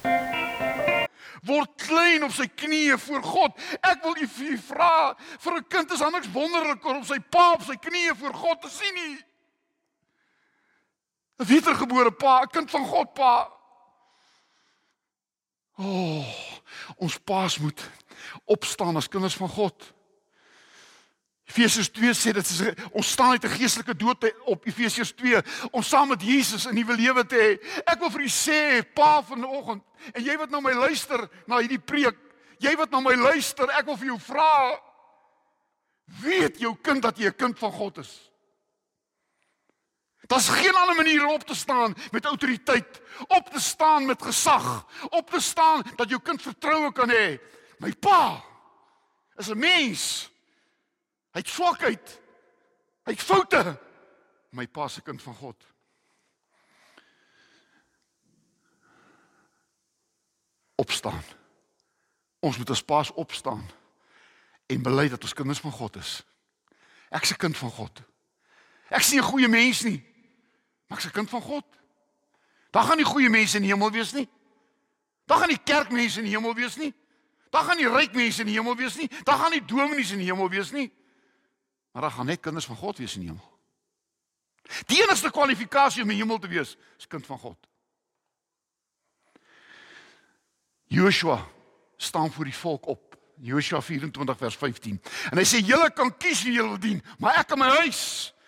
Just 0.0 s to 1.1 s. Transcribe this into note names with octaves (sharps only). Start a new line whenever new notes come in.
C4 F5
E4 A#4
C4 E5
D5
F4 A#4